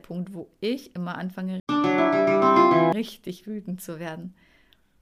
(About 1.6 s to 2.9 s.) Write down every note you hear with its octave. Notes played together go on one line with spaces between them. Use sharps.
D4
F#3
E4
G3
G3
C4
F4
E3